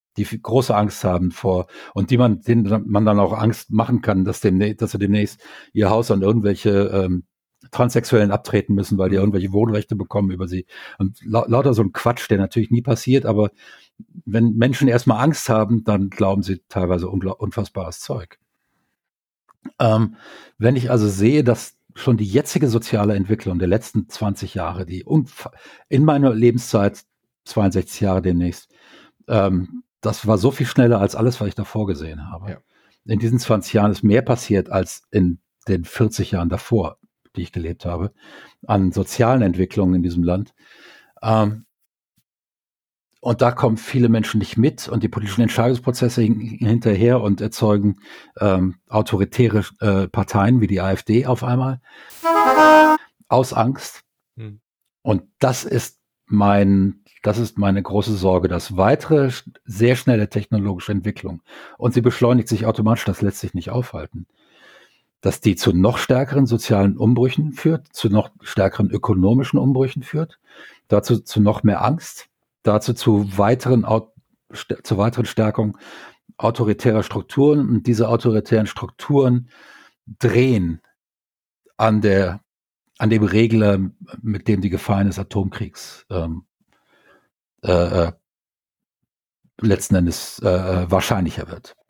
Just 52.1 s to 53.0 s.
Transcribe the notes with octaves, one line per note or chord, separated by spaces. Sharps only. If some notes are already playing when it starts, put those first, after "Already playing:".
E4
G#4
C4
D#4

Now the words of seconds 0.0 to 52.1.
die große Angst haben vor und die man, denen man dann auch Angst machen kann, dass, demnächst, dass sie demnächst ihr Haus an irgendwelche ähm, Transsexuellen abtreten müssen, weil die mhm. irgendwelche Wohnrechte bekommen über sie. Und la lauter so ein Quatsch, der natürlich nie passiert, aber wenn Menschen erstmal Angst haben, dann glauben sie teilweise unfassbares Zeug. Ähm, wenn ich also sehe, dass schon die jetzige soziale Entwicklung der letzten 20 Jahre, die in meiner Lebenszeit 62 Jahre demnächst, ähm, das war so viel schneller als alles, was ich davor gesehen habe. Ja. In diesen 20 Jahren ist mehr passiert als in den 40 Jahren davor, die ich gelebt habe, an sozialen Entwicklungen in diesem Land. Ähm, und da kommen viele Menschen nicht mit und die politischen Entscheidungsprozesse hinterher und erzeugen ähm, autoritäre äh, Parteien wie die AfD auf einmal